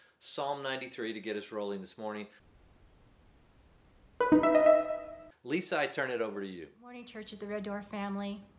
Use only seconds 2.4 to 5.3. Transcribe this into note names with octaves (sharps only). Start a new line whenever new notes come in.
B4
D#4
E5
D#5
E5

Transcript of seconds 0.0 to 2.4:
Psalm 93 to get us rolling this morning.